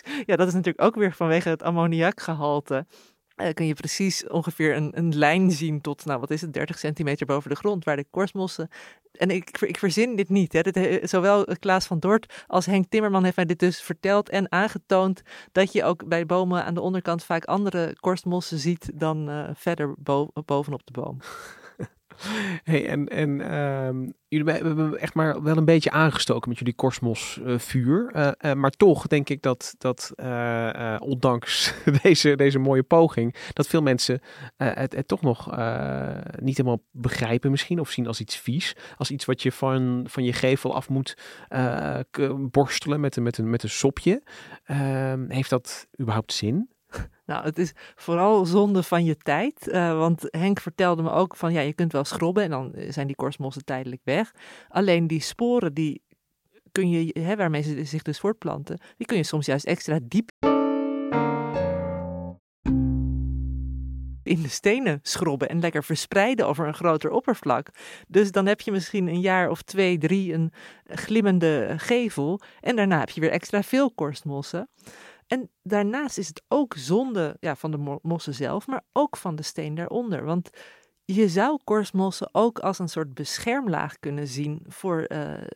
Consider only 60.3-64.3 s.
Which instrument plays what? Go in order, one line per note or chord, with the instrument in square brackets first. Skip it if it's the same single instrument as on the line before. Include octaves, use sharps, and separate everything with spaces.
[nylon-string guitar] C#4 D#4 [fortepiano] A4 D5
[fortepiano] D3 A#3
[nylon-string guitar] F2 C#5 A5
[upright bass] C2 C4